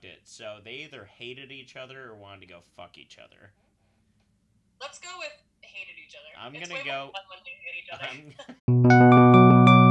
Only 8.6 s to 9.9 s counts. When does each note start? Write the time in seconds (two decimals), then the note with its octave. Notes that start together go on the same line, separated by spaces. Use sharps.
8.68 B2
8.84 B2
8.90 F#5
9.01 B2
9.12 D6
9.17 B2
9.34 F#3 D6
9.51 B2
9.67 F#3 D6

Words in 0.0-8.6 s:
it. So they either hated each other or wanted to go fuck each other. Let's go with hated each other. I'm It's gonna go- more fun when they hate each other.